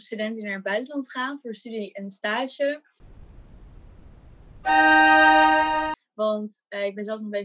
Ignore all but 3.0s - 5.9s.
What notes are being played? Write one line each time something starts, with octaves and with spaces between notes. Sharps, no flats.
D#4 D#5 G5 A#5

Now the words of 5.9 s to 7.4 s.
Want uh, ik ben zelf nog bezig